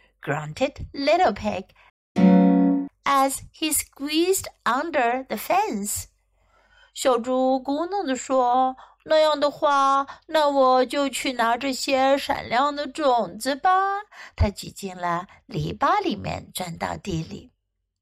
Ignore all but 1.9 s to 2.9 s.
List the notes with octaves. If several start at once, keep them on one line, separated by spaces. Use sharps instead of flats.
F#3 A3 B3 C#4 F4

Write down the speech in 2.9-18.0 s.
as he squeezed under the fence. 小猪咕哝地说：“那样的话，那我就去拿这些闪亮的种子吧。”它挤进了篱笆里面，钻到地里。